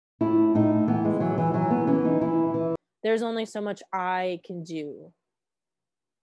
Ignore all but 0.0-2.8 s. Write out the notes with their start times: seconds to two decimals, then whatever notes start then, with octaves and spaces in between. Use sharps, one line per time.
0.21 A2 E4
0.55 A2 D#4
0.88 E3 B3
1.05 G#3
1.20 E3 F#3
1.38 E3
1.54 E3 F#3
1.71 B3
1.87 E3 C#4
2.05 D#4
2.21 E3 E4
2.54 E3